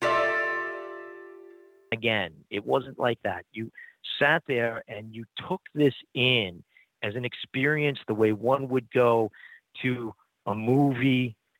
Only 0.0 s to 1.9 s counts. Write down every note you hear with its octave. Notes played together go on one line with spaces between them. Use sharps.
F4 G4 A4 D5 E5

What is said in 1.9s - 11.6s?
again. It wasn't like that. You sat there and you took this in as an experience the way one would go to a movie